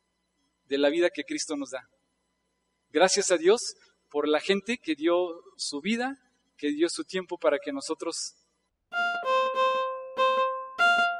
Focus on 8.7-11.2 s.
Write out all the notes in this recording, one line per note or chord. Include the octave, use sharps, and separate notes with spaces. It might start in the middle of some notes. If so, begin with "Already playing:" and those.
F5
C5
C5
C5
F5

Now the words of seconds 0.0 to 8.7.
de la vida que Cristo nos da. Gracias a Dios por la gente que dio su vida, que dio su tiempo para que nosotros